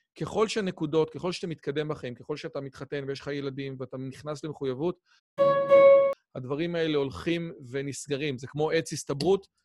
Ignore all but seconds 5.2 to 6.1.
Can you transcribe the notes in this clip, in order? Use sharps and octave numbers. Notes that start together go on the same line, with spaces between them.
C#5
C#5